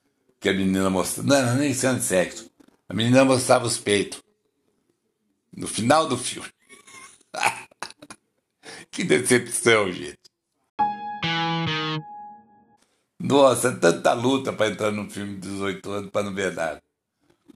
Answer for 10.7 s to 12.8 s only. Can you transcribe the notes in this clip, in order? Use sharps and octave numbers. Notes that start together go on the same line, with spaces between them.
G#5
E3
D#3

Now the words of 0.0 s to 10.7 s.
que a menina mostrava. Não, não nem cena de sexo. A menina mostrava os peitos. No final do filme. que decepção, gente.